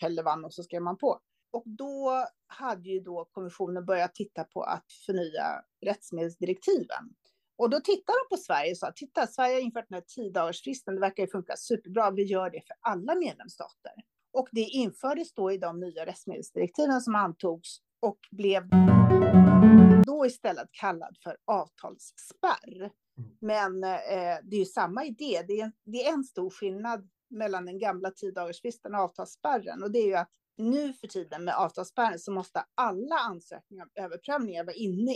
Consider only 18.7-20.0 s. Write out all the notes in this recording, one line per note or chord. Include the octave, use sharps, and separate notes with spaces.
F#3
A#2
F#4
E5
F#3
C3
A3
F#3
A4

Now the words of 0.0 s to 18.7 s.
Pelle vann och så skrev man på. Och då hade ju då kommissionen börjat titta på att förnya rättsmedelsdirektiven. Och då tittar de på Sverige och sa, titta, Sverige har infört den här tio dagars fristen, det verkar ju funka superbra, vi gör det för alla medlemsstater. Och det infördes då i de nya rättsmedelsdirektiven som antogs och blev